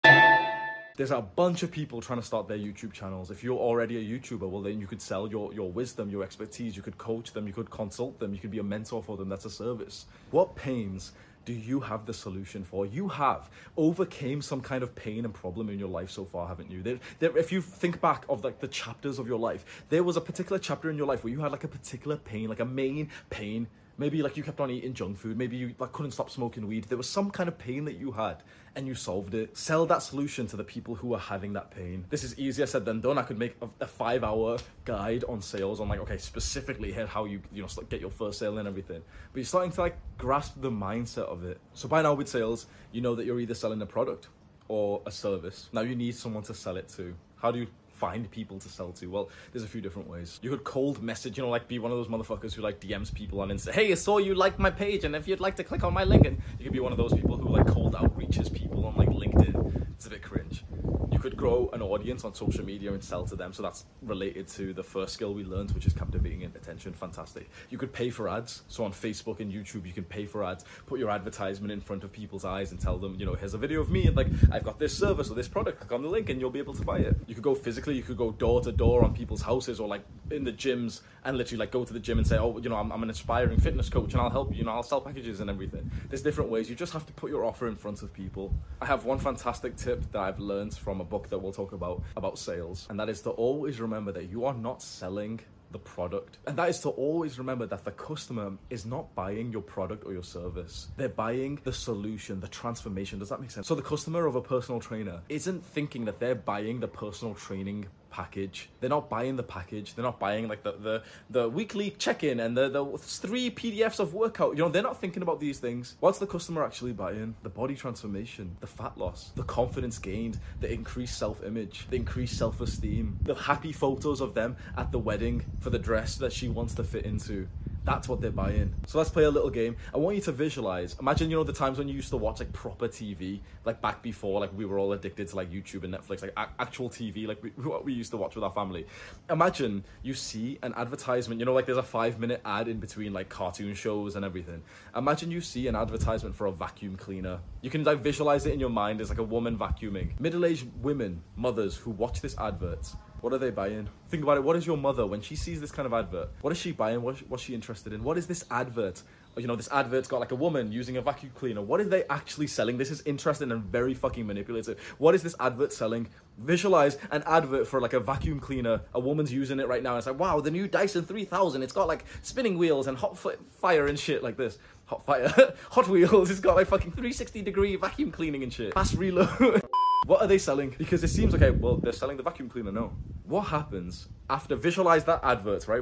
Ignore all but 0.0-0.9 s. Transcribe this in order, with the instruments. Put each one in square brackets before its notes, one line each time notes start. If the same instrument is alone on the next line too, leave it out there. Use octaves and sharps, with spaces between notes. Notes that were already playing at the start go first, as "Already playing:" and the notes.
[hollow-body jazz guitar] E5 A5